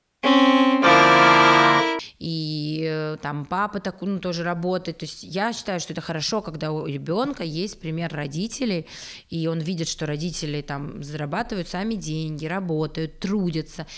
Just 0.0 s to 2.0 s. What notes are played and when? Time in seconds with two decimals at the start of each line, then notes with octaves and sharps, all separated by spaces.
0.23 C4 C#4
0.84 D3 F3 A#3 E4 A#4 D5 A#6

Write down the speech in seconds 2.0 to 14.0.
И э, там папа так, ну, тоже работает. То есть я считаю, что это хорошо, когда у ребенка есть пример родителей, и он видит, что родители там зарабатывают сами деньги, работают, трудятся.